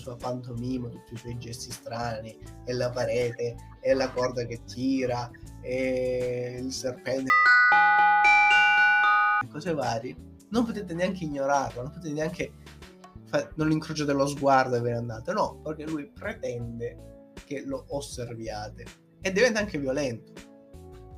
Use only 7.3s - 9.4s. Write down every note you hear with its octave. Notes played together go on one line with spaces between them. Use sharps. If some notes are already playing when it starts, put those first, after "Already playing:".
Already playing: D#6 B6
F#6
G#5
G#5
G#5 D7
F#6 F7
F#6
D#6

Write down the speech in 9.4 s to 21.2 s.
e cose varie, non potete neanche ignorarlo, non potete neanche fa- non incrociate lo sguardo e ve ne andate, no, perché lui pretende che lo osserviate e diventa anche violento.